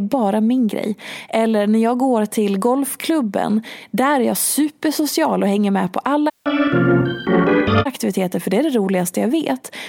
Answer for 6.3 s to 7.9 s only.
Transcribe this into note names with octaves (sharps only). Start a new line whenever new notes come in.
C#4 D4 D5 E5
C3 F3 A#3 C#4 F4
G6
F3 F#3 A3 C#4 F#4 G4
D4 G4 G#4 B4
G2 A3 D5 F5 D#6